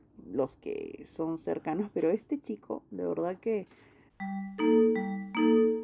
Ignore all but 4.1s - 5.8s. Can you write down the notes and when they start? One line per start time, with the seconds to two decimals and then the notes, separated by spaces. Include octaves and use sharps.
4.20 G3
4.58 A#3 D#4 A4
4.95 G3
5.35 A#3 D#4 A4